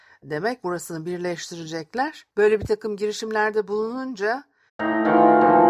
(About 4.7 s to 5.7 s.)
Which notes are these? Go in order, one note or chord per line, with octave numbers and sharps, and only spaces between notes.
A2 D#4 A#5
D#3 E3 F4 F#4
A#2 E3 F3 A4